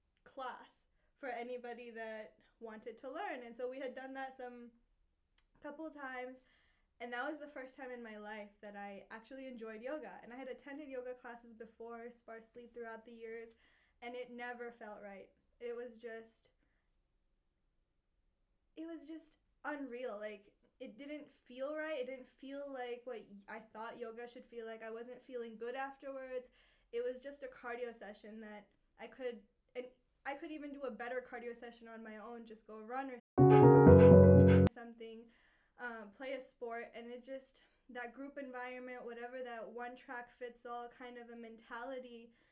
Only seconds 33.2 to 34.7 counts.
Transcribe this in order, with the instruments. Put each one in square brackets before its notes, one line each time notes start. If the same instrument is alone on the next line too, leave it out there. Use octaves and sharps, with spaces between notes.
[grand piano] C#3 F#4
G#4
C#3 A#4
A#4
F#2 B4
B4
F#2 C#5
B4
C#3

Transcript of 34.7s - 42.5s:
something um, play a sport and it just that group environment whatever that one track fits all kind of a mentality